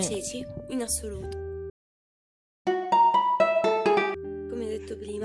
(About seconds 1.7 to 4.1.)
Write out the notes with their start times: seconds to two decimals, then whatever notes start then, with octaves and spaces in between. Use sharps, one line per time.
2.67 F#4
2.92 A#5
3.14 B5
3.40 E5
3.64 A4
3.86 G#4
3.97 G4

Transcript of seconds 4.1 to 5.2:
Come ho detto prima.